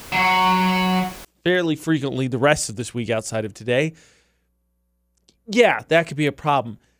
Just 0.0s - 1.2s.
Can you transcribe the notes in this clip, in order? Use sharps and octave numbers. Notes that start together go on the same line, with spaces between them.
F#3 C#5